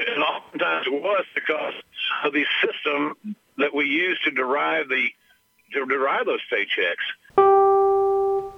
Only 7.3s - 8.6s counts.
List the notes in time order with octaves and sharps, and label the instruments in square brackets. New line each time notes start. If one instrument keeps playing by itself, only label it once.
[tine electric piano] G4